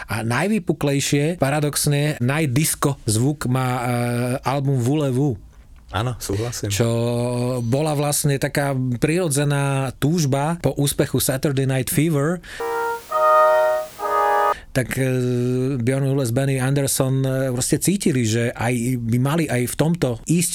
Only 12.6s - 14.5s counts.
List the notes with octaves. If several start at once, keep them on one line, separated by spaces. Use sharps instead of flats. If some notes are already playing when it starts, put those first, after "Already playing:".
Already playing: E4 G4 A#4
F#4 A#4 D#5
A#3 D#4 G#4 B4 D5